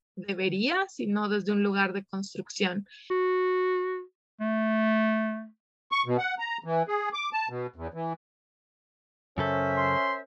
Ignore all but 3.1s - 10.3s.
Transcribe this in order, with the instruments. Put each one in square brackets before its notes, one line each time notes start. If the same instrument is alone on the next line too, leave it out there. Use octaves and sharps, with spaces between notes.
[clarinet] F#4
A3
[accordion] C#6
B2
F#5
A#5
E3
G#4
D6
A5
B2
E2
E3
[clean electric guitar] F#2 C#3 A4 [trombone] C#4 [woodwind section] A#4 C5 E5
[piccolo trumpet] C6